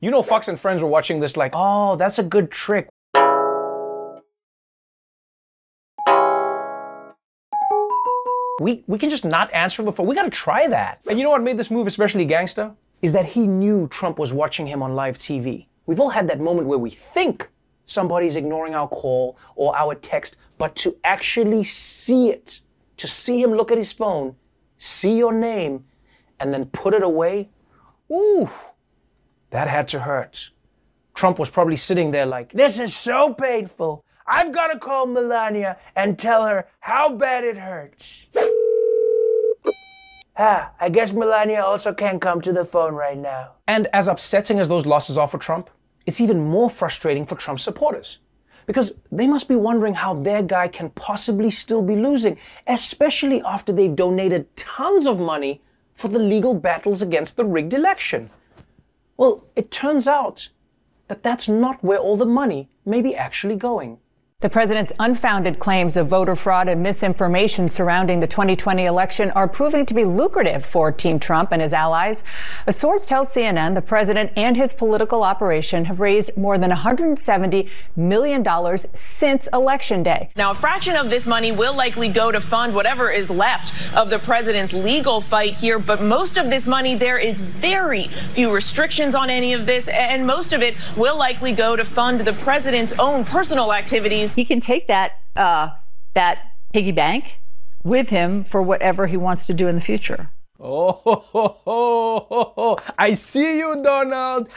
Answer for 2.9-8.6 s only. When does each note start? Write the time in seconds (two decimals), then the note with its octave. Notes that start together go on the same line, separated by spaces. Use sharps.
3.14 C#3 E3 G3 G#4 G#5
5.98 G#5
6.07 C#3 E3 G#3 C#4 G4 G5
7.53 G#5
7.62 G5
7.70 G#4 G#5
7.90 B5
7.97 A#5
8.05 B4 B5
8.26 B4 B5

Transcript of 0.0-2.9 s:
You know, Fox and Friends were watching this like, oh, that's a good trick.